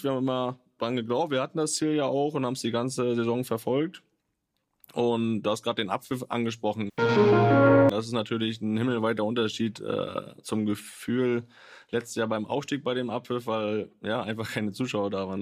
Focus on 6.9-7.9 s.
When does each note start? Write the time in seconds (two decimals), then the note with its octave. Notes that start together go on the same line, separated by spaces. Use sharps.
6.98 A#2 A#4
7.09 B2
7.16 A#2 G#3
7.32 F4
7.50 C#4
7.66 A#4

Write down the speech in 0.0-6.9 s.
Wir haben immer dran geglaubt. Wir hatten das Ziel ja auch und haben es die ganze Saison verfolgt. Und du hast gerade den Abpfiff angesprochen.